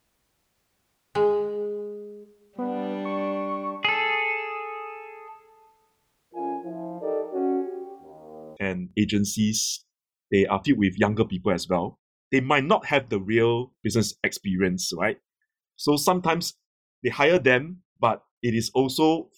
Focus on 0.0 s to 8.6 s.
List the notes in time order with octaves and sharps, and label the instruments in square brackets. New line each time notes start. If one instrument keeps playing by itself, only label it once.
[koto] G#3
[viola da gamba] G3 D4 [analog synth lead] B3
[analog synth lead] C#6
[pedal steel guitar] G#4 A4
[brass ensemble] F2 C#4 F4 A#4 G#5
F3 E4
D#4 G4 A4 A#4 D5
C#4 F#4
G4
D#2